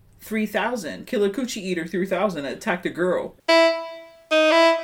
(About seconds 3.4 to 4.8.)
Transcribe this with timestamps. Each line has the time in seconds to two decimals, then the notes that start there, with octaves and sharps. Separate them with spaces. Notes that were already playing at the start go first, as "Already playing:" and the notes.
3.49 E4
4.31 D#4
4.51 E4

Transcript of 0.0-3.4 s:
three thousand. Killer Coochie Eater three thousand attacked a girl.